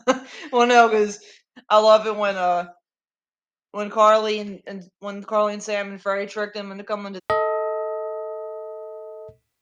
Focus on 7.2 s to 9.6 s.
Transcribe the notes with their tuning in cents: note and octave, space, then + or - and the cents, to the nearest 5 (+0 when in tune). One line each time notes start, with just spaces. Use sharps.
A4 +0 D#5 +25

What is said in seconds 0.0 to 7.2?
well, no, because I love it when uh when Carly and, and when Carly and Sam and Freddie tricked him into coming to